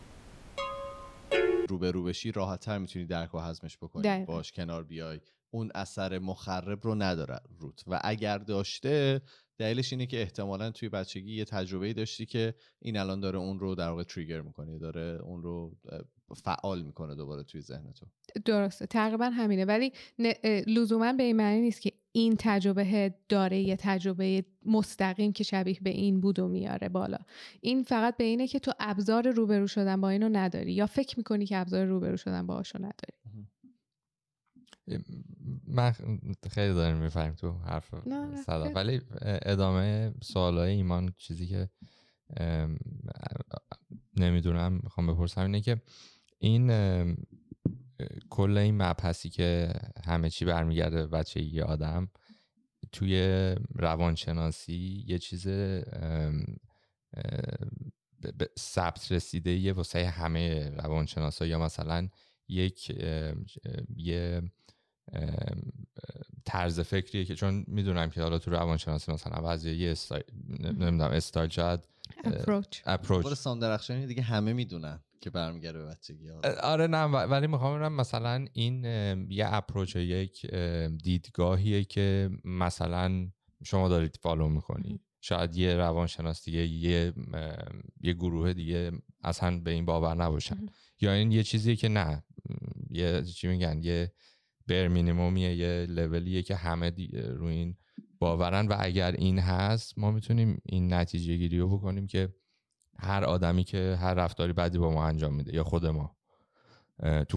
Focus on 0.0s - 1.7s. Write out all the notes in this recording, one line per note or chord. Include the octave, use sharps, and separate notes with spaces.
C#5 C6 D#6
F4 F#4 G#4 A4 C#5